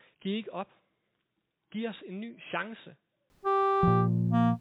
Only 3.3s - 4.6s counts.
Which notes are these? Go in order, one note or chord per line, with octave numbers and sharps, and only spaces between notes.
G4
A#2 F3
A#3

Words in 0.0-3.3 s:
Giv ikke op. Giv os en ny chance.